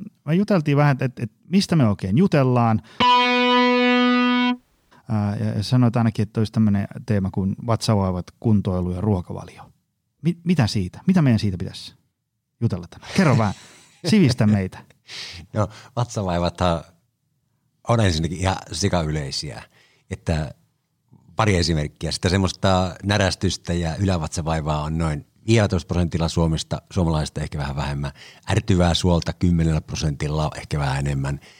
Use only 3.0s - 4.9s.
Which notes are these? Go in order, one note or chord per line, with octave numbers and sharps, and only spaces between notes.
B3 B5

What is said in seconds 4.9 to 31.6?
äh, ja sanoit ainakin, että olisi tämmöinen teema kuin vatsavaivat, kuntoilu ja ruokavalio. Mi- mitä siitä? Mitä meidän siitä pitäisi jutella tänään? Kerro vähän, sivistä meitä. No vatsavaivathan on ensinnäkin ihan sikayleisiä, että pari esimerkkiä. Sitä semmoista närästystä ja ylävatsavaivaa on noin 15 prosentilla Suomesta, suomalaisista ehkä vähän vähemmän. Ärtyvää suolta 10 prosentilla, ehkä vähän enemmän.